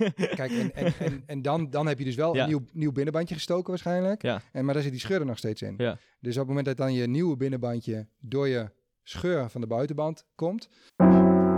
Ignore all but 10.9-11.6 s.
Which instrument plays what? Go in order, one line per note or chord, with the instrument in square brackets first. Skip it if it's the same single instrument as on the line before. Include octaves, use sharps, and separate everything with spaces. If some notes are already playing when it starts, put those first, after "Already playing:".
[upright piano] F#2 F#3 C4 E4